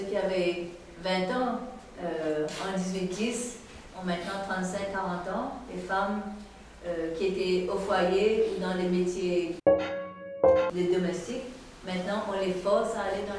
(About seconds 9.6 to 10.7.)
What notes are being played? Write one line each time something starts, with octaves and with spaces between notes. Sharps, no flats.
C#5
C5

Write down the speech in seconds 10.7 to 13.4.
de domestiques, maintenant on les force à aller dans